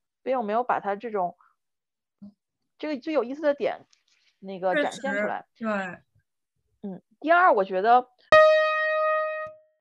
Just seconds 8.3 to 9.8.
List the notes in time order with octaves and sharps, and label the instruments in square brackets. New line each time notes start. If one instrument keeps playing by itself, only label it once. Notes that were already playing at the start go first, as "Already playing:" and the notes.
[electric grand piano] D#5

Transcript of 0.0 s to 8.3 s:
并没有把他这种这个最有意思的点那个展现出来。对，嗯，第二，我觉得